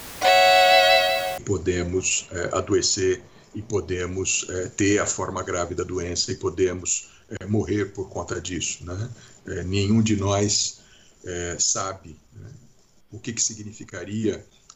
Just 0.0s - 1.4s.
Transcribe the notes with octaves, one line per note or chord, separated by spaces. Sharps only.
C#5 E5 F#5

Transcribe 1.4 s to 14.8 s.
podemos é, adoecer e podemos é, ter a forma grave da doença e podemos é, morrer por conta disso. Né? Nenhum de nós sabe né, o que, que significaria